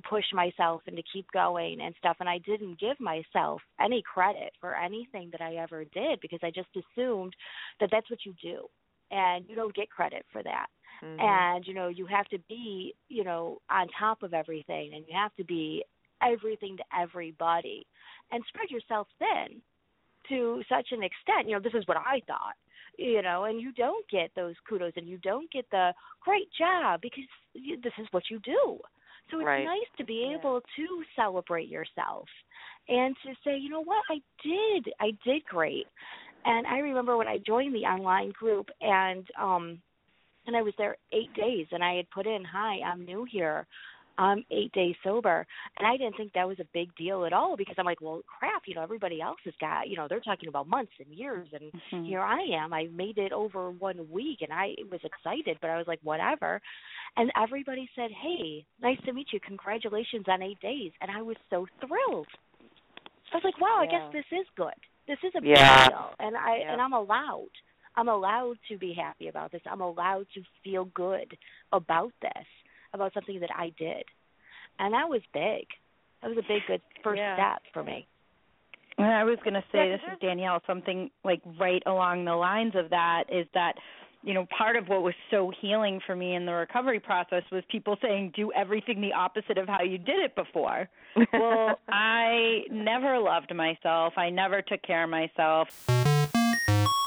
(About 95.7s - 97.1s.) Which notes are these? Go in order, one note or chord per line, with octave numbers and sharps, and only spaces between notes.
B2
D3
A#3
A#6
G#2
C#6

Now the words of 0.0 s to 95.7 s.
push myself and to keep going and stuff. And i didn't give myself any credit for anything that i ever did because i just assumed that that's what you do. And you don't get credit for that. Mhm. and you know you have to be you know on top of everything and you have to be everything to everybody and spread yourself thin to such an extent you know this is what i thought you know and you don't get those kudos and you don't get the great job because you, this is what you do so it's Right. nice to be Yeah. able to celebrate yourself and to say you know what i did i did great and i remember when i joined the online group and um and I was there eight days, and I had put in, "Hi, I'm new here. I'm eight days sober," and I didn't think that was a big deal at all because I'm like, "Well, crap, you know, everybody else has got, you know, they're talking about months and years, and Mhm. here I am. I made it over one week, and I was excited, but I was like, whatever." And everybody said, "Hey, nice to meet you. Congratulations on eight days," and I was so thrilled. I was like, "Wow, I guess this is good. This is a big Yeah. deal, and I Yeah. and I'm allowed." I'm allowed to be happy about this. I'm allowed to feel good about this, about something that I did. And that was big. That was a big good first Yeah. step for me. And I was going to say, Yeah, this 'cause is Danielle, something like right along the lines of that is that, you know, part of what was so healing for me in the recovery process was people saying, do everything the opposite of how you did it before. well, I never loved myself. I never took care of myself.